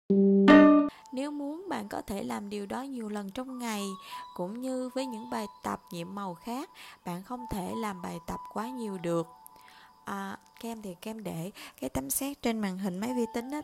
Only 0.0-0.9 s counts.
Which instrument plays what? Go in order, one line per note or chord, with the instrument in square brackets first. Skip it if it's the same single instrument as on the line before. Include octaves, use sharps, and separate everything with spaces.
[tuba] G3
[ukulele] D4 D#5